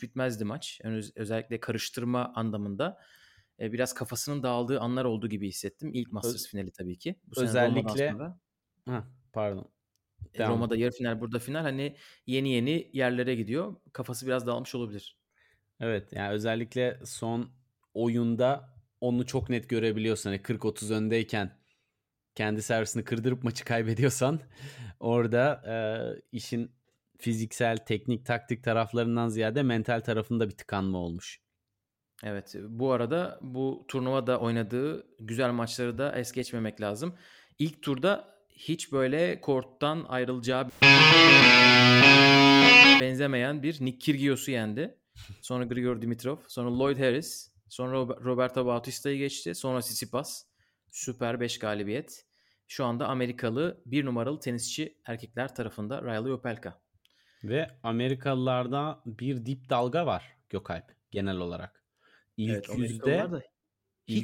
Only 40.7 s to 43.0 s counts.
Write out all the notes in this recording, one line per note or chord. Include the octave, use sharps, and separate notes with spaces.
C#3
D#3
E3
C#3
B2
C#3
B3
C#4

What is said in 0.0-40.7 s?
bitmezdi maç. Yani özellikle karıştırma anlamında. e, biraz kafasının dağıldığı anlar olduğu gibi hissettim. İlk Masters Öz- finali tabii ki. Bu Özellikle- sonra. Hah, pardon. E, Devam. Roma'da yarı final, burada final. Hani yeni yeni yerlere gidiyor. Kafası biraz dağılmış olabilir. Evet yani özellikle son oyunda onu çok net görebiliyorsun. Hani 40-30 öndeyken kendi servisini kırdırıp maçı kaybediyorsan orada e, işin fiziksel, teknik, taktik taraflarından ziyade mental tarafında bir tıkanma olmuş. Evet. Bu arada bu turnuvada oynadığı güzel maçları da es geçmemek lazım. İlk turda hiç böyle korttan ayrılacağı